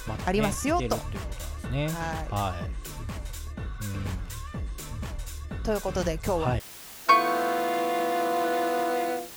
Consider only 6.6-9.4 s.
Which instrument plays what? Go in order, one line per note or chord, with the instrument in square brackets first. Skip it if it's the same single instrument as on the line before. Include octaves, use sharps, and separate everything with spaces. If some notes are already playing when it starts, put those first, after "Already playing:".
[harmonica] E3 B3 F4 [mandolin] A3 C#6 G6